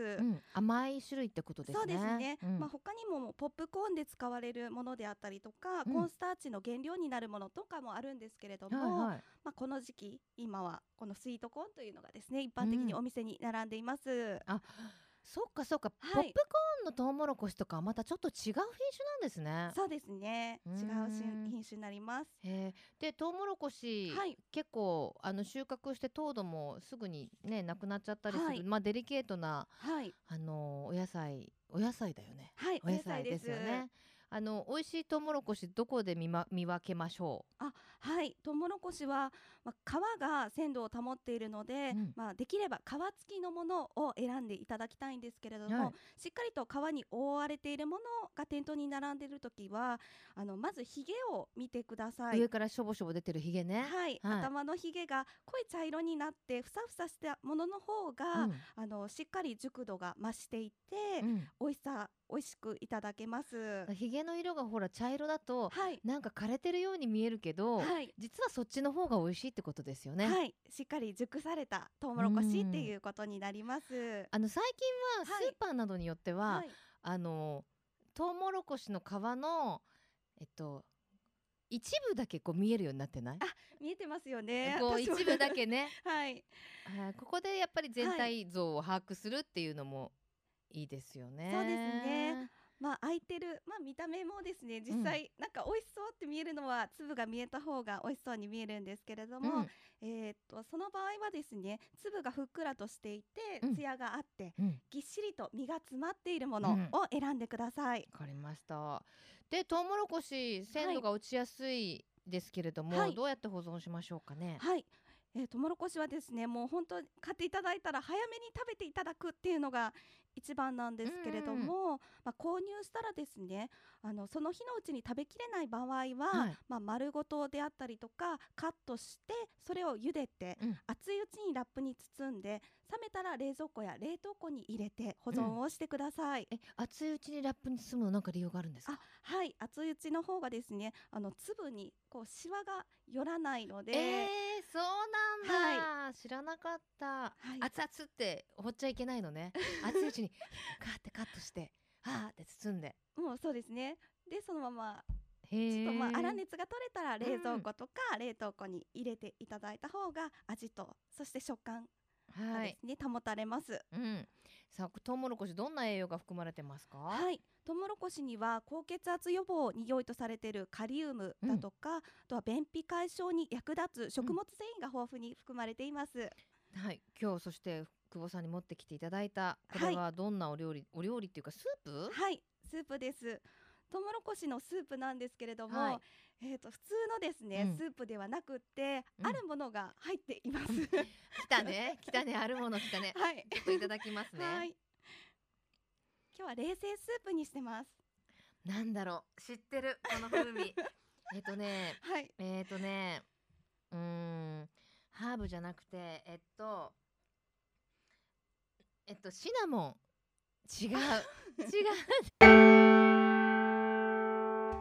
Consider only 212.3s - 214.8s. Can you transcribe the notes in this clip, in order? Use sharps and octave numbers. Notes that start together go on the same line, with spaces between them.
A3 G4 C#7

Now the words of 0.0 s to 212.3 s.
うん、甘い種類ってことですね。そうですね、うん。まあ、他にもポップコーンで使われるものであったりとか、うん。コーンスターチの原料になるものとかもあるんですけれども、はいはい。まあ、この時期今はこのスイートコーンというのがですね一般的にお店に並んでいます、そっかそっか、はい。ポップコーンのトウモロコシとかはまたちょっと違う品種なんですね。そうですね。うん。違う品品種になります。でトウモロコシ、はい。結構あの収穫して糖度もすぐにねなくなっちゃったりする、はい。まあデリケートなはい。あのお野菜お野菜だよね。はいお野菜です。よね。あの美味しいトウモロコシどこで見,、ま、見分けましょはい。トウモロコシは、まあ、皮が鮮度を保っているので、うん。まあ、できれば皮付きのものを選んでいただきたいんですけれども、はい。しっかりと皮に覆われているものが店頭に並んでいる時はあのまずひげを見てくだう、さい。上からしょぼしょぼ出てるひげね。はい、はい。頭のひげが濃い茶色になってふさふさしたものの方が、うん。あのしっかり熟度が増していて、うん。美味しさ美味しくいただけます。ひげの色がほら茶色だとはい、なんか枯れてるように見えるけど、はい実はそっちの方が美味しいってことですよね。はい、しっかり熟されたトウモロコシっていうことになります。あの最近ははいスーパーなどによっては、はいあのトウモロコシの皮のえっと一部だけこう見えるようになってない？見えてますよね。こう一部だけね。はい、はいここでやっぱり全体像を把握するっていうのもいいですよね。そうですね。まあ空いてる、まあ見た目もですね、実際、なんか美味しそうって見えるのは粒が見えた方が美味しそうに見えるんですけれども、うんえーっとその場合はですね、粒がふっくらとしていて、うん艶があって。うんぎっしりと実が詰まっているものを選んでください。わかりました。でトウモロコシ鮮度が落ちやすいですけれども、はいどうやって保存しましょうかね？はい。えー、トウモロコシはですねもう本当に買っていただいたら早めに食べていただくっていうのが一番なんですけれども、まあ、購入したらですねあのその日のうちに食べきれない場合は、はい。まあ、丸ごとであったりとかカットしてそれを茹でて、うん。熱いうちにラップに包んで冷めたら冷蔵庫や冷凍庫に入れて保存をしてください。え熱いうちにラップに包むのなんか理由があるんですか？あ。はい。熱いうちの方がですねあの粒にこうシワが寄らないので、えー、そうなんだ、知らなかった、はい。熱々って放っちゃいけないのね。熱いうちにカーってカットしてはーって包んで。もうそうですね。でそのままへちょっとまあー粗熱が取れたら冷蔵庫とか冷凍庫に入れていただいた方が味とそして食感はい。ね、保たれます。うん。さあトウモロコシどんな栄養が含まれてますか？はい、トウモロコシには高血圧予防に良いとされているカリウムだとか、あとは便秘解消に役立つ食物繊維が豊富に含まれています。はい。今日そして久保さんに持ってきていただいたこれはどんなお料理、お料理っていうかスープ？はい、スープです。トウモロコシのスープなんですけれども、はいえっ、と普通のですね、うんスープではなくって、うんあるものが入っています。来たね。来たね。あるもの来たね。はい。ちょっといただきますね。はい。今日は冷製スープにしてます。なんだろう。知ってるこの風味。えっとね。はい。えっ、とね。うーん。ハーブじゃなくてえっと。えっとシナモン。違う。違うね。ちょっ